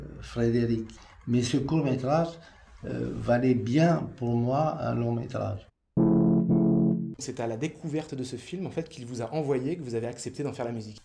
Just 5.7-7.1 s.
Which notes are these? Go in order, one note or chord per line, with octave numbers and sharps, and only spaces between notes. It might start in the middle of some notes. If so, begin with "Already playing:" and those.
C#3 F3 A3 E4
C#3 F3 A3 E4